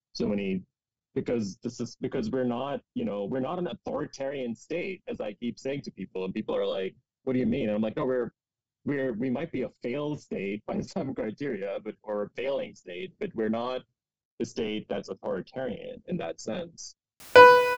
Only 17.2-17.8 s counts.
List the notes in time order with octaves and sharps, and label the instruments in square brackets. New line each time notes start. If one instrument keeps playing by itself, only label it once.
[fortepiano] B4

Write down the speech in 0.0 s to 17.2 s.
so many because this is because we're not you know we're not an authoritarian state as i keep saying to people and people are like what do you mean? And i'm like no we're we're we might be a failed state by some criteria but or a failing state but we're not the state that's authoritarian in that sense.